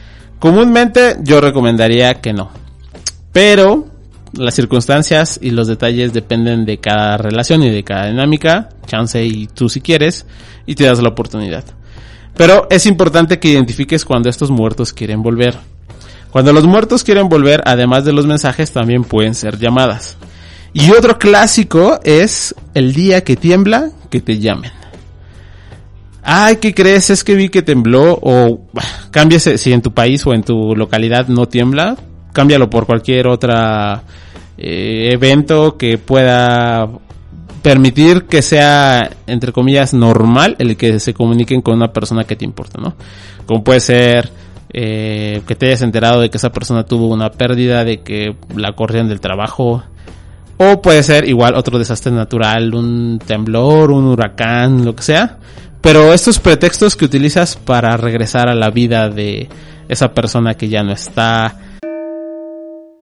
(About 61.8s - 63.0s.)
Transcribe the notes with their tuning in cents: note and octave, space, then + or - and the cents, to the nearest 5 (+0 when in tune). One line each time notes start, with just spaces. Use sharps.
E4 +0 D#5 -15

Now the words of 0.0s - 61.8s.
Comúnmente yo recomendaría que no. Pero las circunstancias y los detalles dependen de cada relación y de cada dinámica, chance y tú si quieres, y te das la oportunidad. Pero es importante que identifiques cuando estos muertos quieren volver. Cuando los muertos quieren volver, además de los mensajes, también pueden ser llamadas. Y otro clásico es el día que tiembla, que te llamen. Ay, ¿qué crees? Es que vi que tembló o cámbiese si en tu país o en tu localidad no tiembla, cámbialo por cualquier otra eh, evento que pueda permitir que sea, entre comillas, normal el que se comuniquen con una persona que te importa, ¿no? Como puede ser eh, que te hayas enterado de que esa persona tuvo una pérdida, de que la corrieron del trabajo, o puede ser igual otro desastre natural, un temblor, un huracán, lo que sea. Pero estos pretextos que utilizas para regresar a la vida de esa persona que ya no está